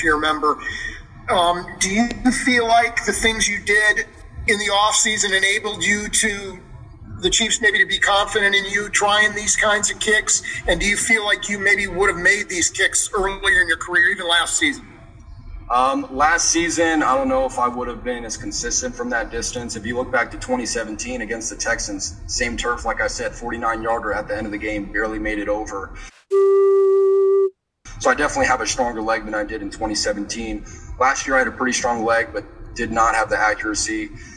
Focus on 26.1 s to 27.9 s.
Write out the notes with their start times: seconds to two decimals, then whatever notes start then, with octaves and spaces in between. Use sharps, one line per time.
26.32 G4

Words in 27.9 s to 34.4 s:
So I definitely have a stronger leg than I did in 2017. Last year, I had a pretty strong leg, but did not have the accuracy